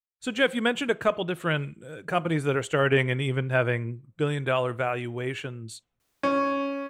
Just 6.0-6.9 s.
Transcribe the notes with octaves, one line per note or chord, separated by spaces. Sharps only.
C#4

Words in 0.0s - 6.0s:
So, Jeff, you mentioned a couple different uh, companies that are starting and even having billion dollar valuations.